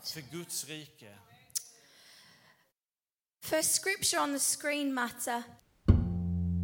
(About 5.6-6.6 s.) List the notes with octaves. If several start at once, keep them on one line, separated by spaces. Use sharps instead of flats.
F2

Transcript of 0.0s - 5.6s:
för Guds rike. First scripture on the screen, Mata,